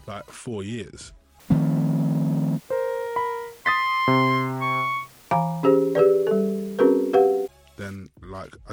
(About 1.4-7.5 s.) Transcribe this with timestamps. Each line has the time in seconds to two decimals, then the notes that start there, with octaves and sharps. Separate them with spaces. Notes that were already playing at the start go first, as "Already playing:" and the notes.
1.50 D#3 F3 A3 C4
2.70 A#4 C5
3.16 B5
3.66 C6 D#6 A6 B6
4.08 C3
4.61 C#6
5.31 E3 F5 G#5 A#5 B5 D6
5.63 C#4 G4 G#4 C5
5.95 G4 G#4 B4 D5
6.27 G3 A4
6.79 C4 C#4 F#4 G#4 A#4 B4
7.13 G4 B4 F5 F#5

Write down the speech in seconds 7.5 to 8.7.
Then, like, I